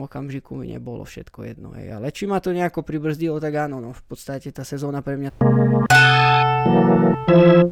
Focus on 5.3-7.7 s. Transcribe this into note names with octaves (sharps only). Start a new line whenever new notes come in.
C3 G#3 A#3
C3 A4 F#5 G#5 A5 D#6
E3 F#3 A#3
E3 F3 E4 E5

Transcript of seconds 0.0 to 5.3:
okamžiku mi nebolo všetko jedno. Hej. Ale či ma to nejako pribrzdilo, tak áno, no, v podstate tá sezóna pre mňa